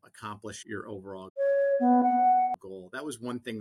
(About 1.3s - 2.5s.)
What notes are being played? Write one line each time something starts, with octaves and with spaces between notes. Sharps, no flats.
C#5
B3
F#5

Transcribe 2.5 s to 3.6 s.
goal. That was one thing